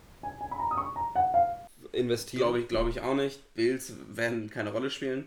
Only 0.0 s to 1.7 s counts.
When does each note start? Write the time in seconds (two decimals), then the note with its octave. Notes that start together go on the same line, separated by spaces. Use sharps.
0.23 G#5
0.41 G#5
0.51 B5
0.60 A#5
0.71 D#6
0.77 C#6
0.96 A#5
1.15 F#5
1.34 F5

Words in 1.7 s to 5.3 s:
investieren. Glaube ich, glaube ich auch nicht. Bills werden keine Rolle spielen.